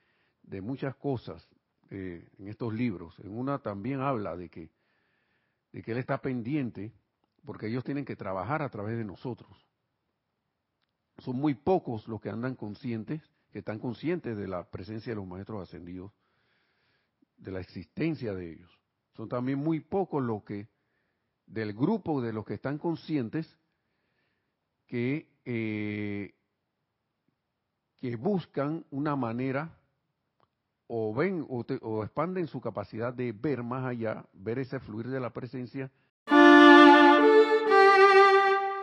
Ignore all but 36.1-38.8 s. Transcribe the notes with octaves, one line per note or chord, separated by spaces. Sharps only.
D4 F4
A4
G4